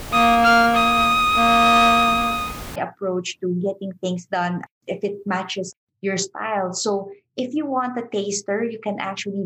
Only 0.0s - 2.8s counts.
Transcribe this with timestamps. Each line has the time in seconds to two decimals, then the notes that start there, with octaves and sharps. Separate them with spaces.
0.13 A#3 D#6
0.43 F6
0.75 D#6
1.35 A#3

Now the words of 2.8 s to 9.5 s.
approach to getting things done if it matches your style so if you want a taster you can actually